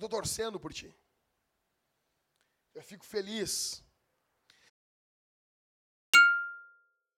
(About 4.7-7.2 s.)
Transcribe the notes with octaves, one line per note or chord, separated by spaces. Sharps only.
F6 C#7 F7